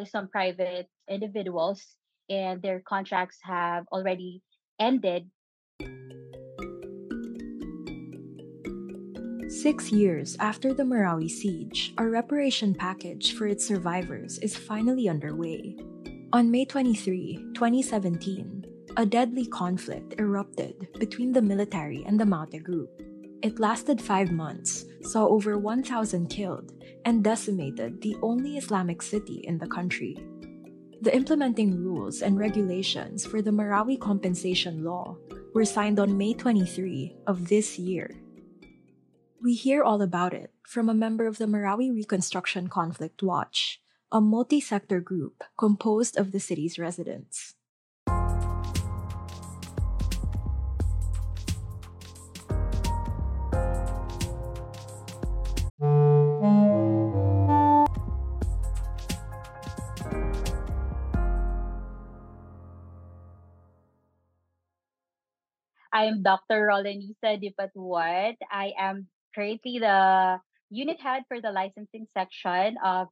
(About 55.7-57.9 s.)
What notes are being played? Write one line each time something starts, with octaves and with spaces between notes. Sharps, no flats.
D3
G#3
A2
G2
D4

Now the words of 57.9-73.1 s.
I am Dr. Rolanisa Dipatuan. I am currently the unit head for the licensing section of